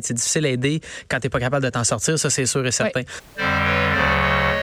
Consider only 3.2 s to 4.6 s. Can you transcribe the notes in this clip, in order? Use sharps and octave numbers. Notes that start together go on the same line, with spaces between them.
F2 D3 G3 C5 D5
B4 C#5
D2 C#3 F#3 C5 D5
C#5 D#5